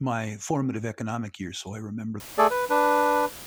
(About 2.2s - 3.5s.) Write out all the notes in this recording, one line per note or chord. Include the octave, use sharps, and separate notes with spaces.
A3 G#4 A4 D5
B4
D4 B4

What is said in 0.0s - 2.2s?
my formative economic years, so I remember